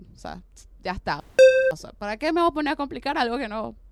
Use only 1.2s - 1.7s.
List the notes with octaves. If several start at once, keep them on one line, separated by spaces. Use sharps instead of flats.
C5